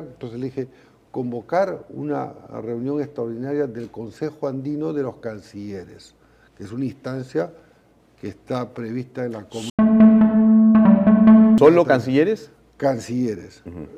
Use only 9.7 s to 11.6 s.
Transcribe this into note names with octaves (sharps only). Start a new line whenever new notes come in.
A3
A3
A3
A3
G3
A3
A3